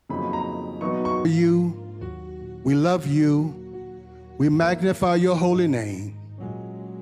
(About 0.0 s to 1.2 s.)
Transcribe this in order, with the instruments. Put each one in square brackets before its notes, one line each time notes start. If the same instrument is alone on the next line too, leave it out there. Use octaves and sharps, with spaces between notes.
[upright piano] F2 C#3 F#3 A#3 D#4 B5
A#5
B2 F#3 B3 D#4 C#6
C#6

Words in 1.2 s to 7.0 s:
you. We love you. We magnify your holy name.